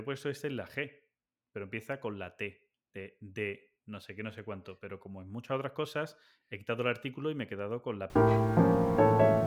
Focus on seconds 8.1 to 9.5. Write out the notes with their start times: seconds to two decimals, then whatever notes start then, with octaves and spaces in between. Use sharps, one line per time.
8.15 A2 G4 A#4
8.57 F3 A#3 C#4
8.98 A2 A4 C#5
9.19 C#5 E5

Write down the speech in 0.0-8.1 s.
puesto este en la G, pero empieza con la T, de, de no sé qué, no sé cuánto, pero como en muchas otras cosas, he quitado el artículo y me he quedado con la